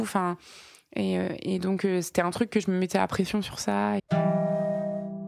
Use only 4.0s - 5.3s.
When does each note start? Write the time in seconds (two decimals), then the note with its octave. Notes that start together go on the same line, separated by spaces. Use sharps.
4.11 E3 G3 D#5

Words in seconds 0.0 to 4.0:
Enfin, et, et donc c'était un truc que je me mettais à pression sur ça.